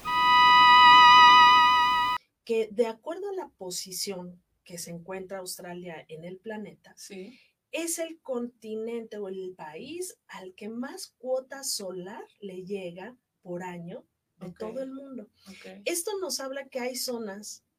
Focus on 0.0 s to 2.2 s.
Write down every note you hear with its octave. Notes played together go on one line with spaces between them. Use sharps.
B5 D#6